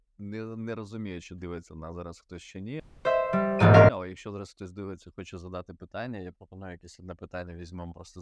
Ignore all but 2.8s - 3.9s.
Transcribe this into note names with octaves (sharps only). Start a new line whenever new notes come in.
C5 E5
G3
E1 A#1 G#2 D#7
C4 C#4 A#4 C5 F5